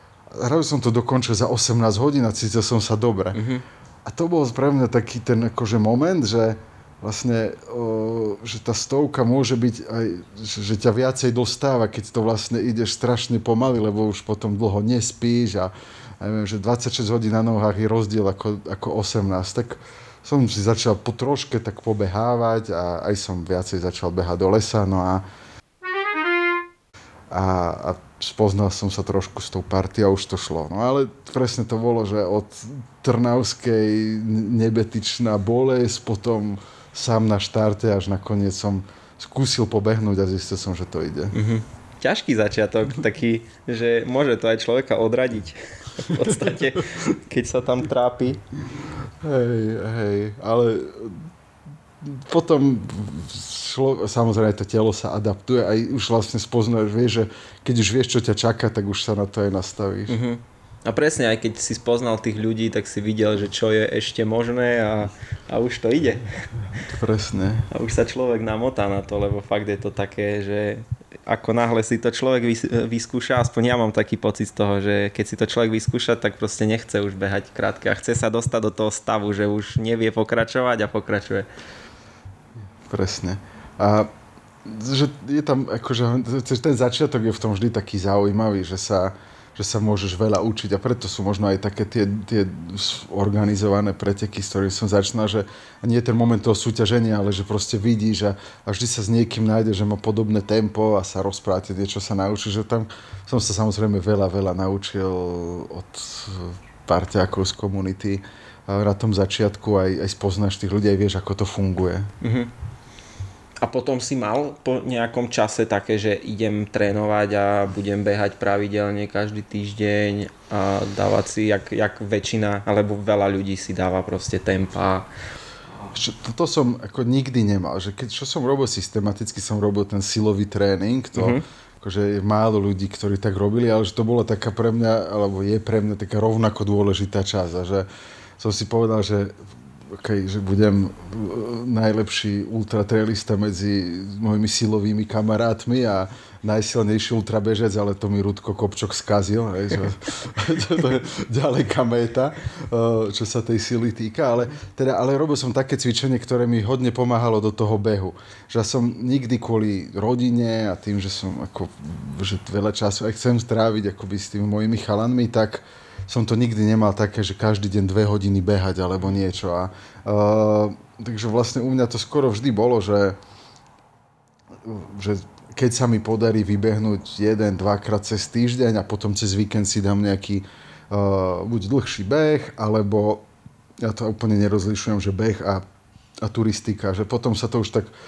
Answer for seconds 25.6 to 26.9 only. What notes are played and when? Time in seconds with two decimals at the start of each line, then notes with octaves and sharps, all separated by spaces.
25.83 F#4
25.93 G4
26.03 G#4
26.13 D#4
26.23 F4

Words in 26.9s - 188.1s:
a, a spoznal som sa trošku s tou partiou a už to šlo. No ale presne to bolo, že od Trnavskej nebetičná bolesť, potom sám na štarte, až nakoniec som skúsil pobehnúť a zistil som, že to ide. Mm-hmm. Ťažký začiatok, taký, že môže to aj človeka odradiť v podstate, keď sa tam trápi. Hej, hej, ale potom šlo, samozrejme to telo sa adaptuje aj už vlastne spoznáš, vieš, že keď už vieš, čo ťa čaká, tak už sa na to aj nastavíš. Mm-hmm. A presne, aj keď si spoznal tých ľudí, tak si videl, že čo je ešte možné a, a už to ide. Presne. A už sa človek namotá na to, lebo fakt je to také, že ako náhle si to človek vyskúša, aspoň ja mám taký pocit z toho, že keď si to človek vyskúša, tak proste nechce už behať krátke a chce sa dostať do toho stavu, že už nevie pokračovať a pokračuje. Presne. A že je tam, akože ten začiatok je v tom vždy taký zaujímavý, že sa, že sa môžeš veľa učiť a preto sú možno aj také tie, tie organizované preteky, s ktorými som začínal, že nie je ten moment toho súťaženia, ale že proste vidíš a, a vždy sa s niekým nájde, že má podobné tempo a sa rozprávate niečo sa naučí, že tam som sa samozrejme veľa, veľa naučil od parťákov z komunity na tom začiatku aj, aj spoznáš tých ľudí, aj vieš, ako to funguje. Mm-hmm a potom si mal po nejakom čase také, že idem trénovať a budem behať pravidelne každý týždeň a dávať si, jak, jak väčšina, alebo veľa ľudí si dáva proste tempa. Toto som ako nikdy nemal, že keď čo som robil systematicky, som robil ten silový tréning, to mm-hmm. akože je málo ľudí, ktorí tak robili, ale že to bola taká pre mňa, alebo je pre mňa taká rovnako dôležitá časť a že som si povedal, že okay, že budem uh, najlepší ultratrailista medzi mojimi silovými kamarátmi a najsilnejší ultrabežec, ale to mi Rudko Kopčok skazil, hej, že, to je ďaleká méta, uh, čo sa tej sily týka, ale, teda, ale robil som také cvičenie, ktoré mi hodne pomáhalo do toho behu. Že som nikdy kvôli rodine a tým, že som ako, že veľa času aj chcem stráviť akoby s tými mojimi chalanmi, tak som to nikdy nemal také, že každý deň dve hodiny behať alebo niečo. A, uh, takže vlastne u mňa to skoro vždy bolo, že, že keď sa mi podarí vybehnúť jeden, dvakrát cez týždeň a potom cez víkend si dám nejaký uh, buď dlhší beh, alebo ja to úplne nerozlišujem, že beh a, a turistika, že potom sa to už tak